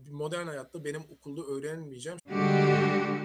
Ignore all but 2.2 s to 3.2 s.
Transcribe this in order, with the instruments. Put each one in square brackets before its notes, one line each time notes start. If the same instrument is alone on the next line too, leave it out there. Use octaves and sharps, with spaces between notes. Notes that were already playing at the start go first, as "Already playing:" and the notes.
[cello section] D3 G3 G#3 F#4 G4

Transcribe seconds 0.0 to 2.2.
modern hayatta benim okulda öğrenmeyeceğim